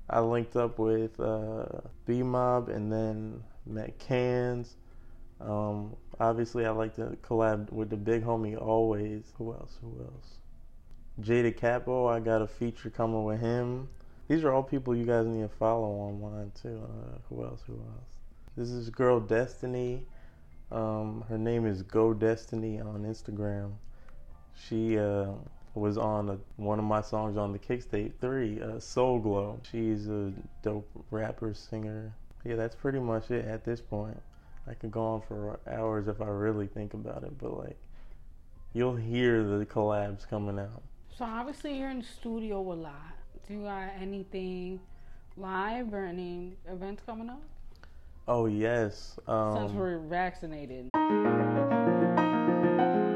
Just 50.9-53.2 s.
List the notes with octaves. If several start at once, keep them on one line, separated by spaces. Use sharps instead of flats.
D#4 A#5
G#3
A#2
A#2
C#4
A#3
F3
F3
D#4 A#5
A#3
F3
F3
C4 F#5
G#3